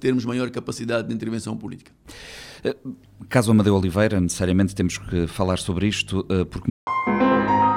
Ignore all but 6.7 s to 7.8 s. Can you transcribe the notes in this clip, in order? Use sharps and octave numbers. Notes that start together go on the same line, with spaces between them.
C6
C#2
C4
G#1
A#5
D#6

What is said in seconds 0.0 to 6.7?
termos maior capacidade de intervenção política. Caso Amadeu Oliveira, necessariamente temos que falar sobre isto, eh, porque